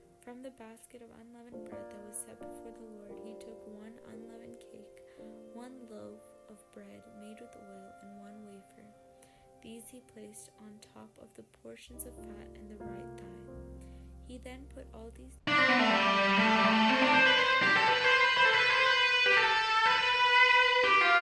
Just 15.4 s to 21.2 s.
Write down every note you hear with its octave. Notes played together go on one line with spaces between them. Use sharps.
D4
C4
B3
A3
G3
A3
G3
A3
C4
D4
C5
B4
C5
G4
A4
B4
C5
B4
C5
A4
B4
C5
B4
G4
A4
B4
G4
F4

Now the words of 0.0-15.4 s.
From the basket of unleavened bread that was set before the Lord, he took one unleavened cake, one loaf of bread made with oil, and one wafer. These he placed on top of the portions of fat and the right thigh. He then put all these